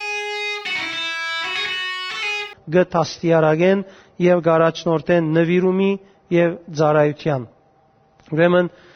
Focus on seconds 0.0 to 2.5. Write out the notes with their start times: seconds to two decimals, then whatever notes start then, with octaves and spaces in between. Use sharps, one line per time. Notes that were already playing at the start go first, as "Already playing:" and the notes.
Already playing: G#4
0.66 F#4
0.75 D#4
0.80 E4
0.93 E4
1.44 F#4
1.55 G#4
1.66 F#4
2.12 A4
2.23 G#4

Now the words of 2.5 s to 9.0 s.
գտաստիարագեն եւ գարաչնորտեն նվիրումի եւ ծարայության։ Ուրեմն,